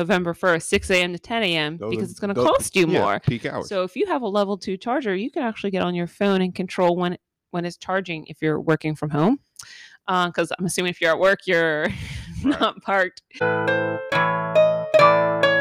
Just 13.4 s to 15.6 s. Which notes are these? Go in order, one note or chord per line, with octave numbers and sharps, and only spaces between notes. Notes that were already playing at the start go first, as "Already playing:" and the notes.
Already playing: A2 E3 B4
C5
A2 E3 C#5
D#5
D#5
A2 E3 D5
C#5